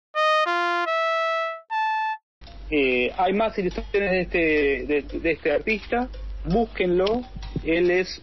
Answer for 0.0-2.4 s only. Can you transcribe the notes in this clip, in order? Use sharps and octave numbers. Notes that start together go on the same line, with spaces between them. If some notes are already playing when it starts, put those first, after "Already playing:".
D#5
F4
E5
A5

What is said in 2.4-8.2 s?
Eh, hay más ilustraciones de este, de, este artista, búsquenlo. Él es